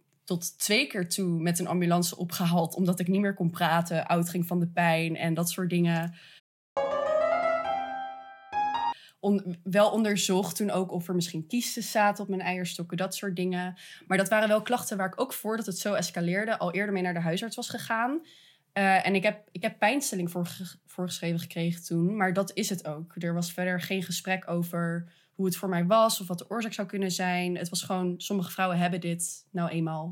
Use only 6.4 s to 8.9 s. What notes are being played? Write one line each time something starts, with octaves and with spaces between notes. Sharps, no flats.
C#5
D5
D#5
E5
F5
E5
G5
G#5
A#5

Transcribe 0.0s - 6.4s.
tot twee keer toe met een ambulance opgehaald. Omdat ik niet meer kon praten, oud ging van de pijn en dat soort dingen.